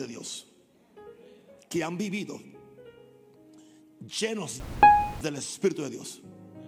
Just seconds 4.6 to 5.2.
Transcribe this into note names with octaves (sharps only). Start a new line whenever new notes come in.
G#5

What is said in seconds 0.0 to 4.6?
de Dios que han vivido llenos